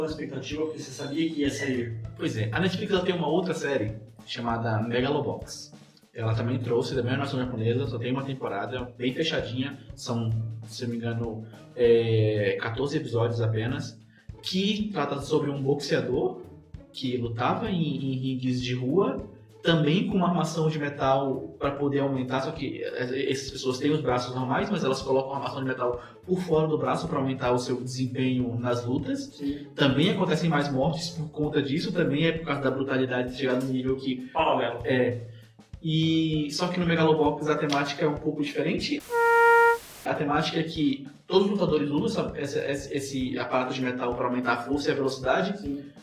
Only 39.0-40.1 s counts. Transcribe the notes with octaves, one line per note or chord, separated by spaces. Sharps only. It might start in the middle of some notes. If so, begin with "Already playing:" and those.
A#4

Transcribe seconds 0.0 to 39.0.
na expectativa porque você sabia que ia sair? Pois é, a Netflix ela tem uma outra série chamada Megalobox. Ela também trouxe da mesma nação japonesa, só tem uma temporada bem fechadinha, são, se não me engano, é, 14 episódios apenas, que trata sobre um boxeador que lutava em, em rings de rua também com uma armação de metal para poder aumentar, só que eh, essas pessoas têm os braços normais, mas elas colocam a armação de metal por fora do braço para aumentar o seu desempenho nas lutas. Sim. Também acontecem mais mortes por conta disso, também é por causa da brutalidade de chegar no nível que Paralelo. é. E só que no Megalobox a temática é um pouco diferente.